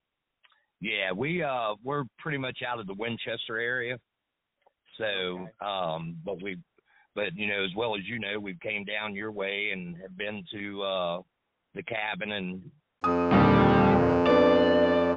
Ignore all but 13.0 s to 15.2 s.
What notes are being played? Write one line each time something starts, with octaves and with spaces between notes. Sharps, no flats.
F2 D#6
D#2 A#2 D3 G3
B3 D4 D5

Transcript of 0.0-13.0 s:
Yeah, we uh we're pretty much out of the Winchester area. So, Okay. um but we but you know, as well as you know, we've came down your way and have been to uh the cabin and